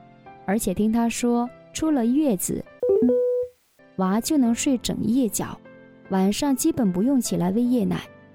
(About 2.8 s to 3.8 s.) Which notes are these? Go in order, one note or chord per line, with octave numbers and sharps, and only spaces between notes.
B4
G4
A4
B3
B4